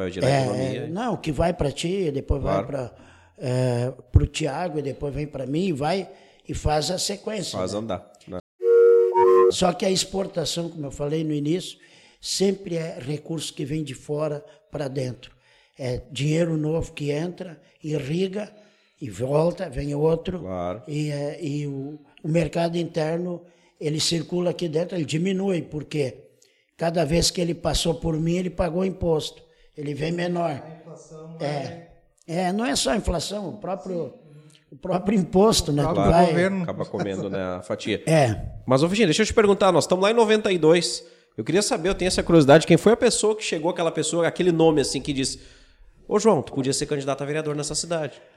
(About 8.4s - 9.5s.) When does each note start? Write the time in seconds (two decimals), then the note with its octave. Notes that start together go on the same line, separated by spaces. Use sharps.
8.60 F#4 A#4
9.12 F#4 A#4 A#5
9.24 C6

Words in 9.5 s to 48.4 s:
Só que a exportação, como eu falei no início, sempre é recurso que vem de fora para dentro. É dinheiro novo que entra, irriga e volta, vem outro. Claro. E, é, e o, o mercado interno, ele circula aqui dentro, ele diminui, porque cada vez que ele passou por mim, ele pagou imposto. Ele vem menor. A inflação é, é, não é só a inflação, o próprio o próprio imposto, né? Claro, vai... governo. Acaba comendo né, a fatia. É. Mas, ô Virginia, deixa eu te perguntar, nós estamos lá em 92. Eu queria saber, eu tenho essa curiosidade, quem foi a pessoa que chegou, aquela pessoa, aquele nome assim, que disse: Ô João, tu podia ser candidato a vereador nessa cidade.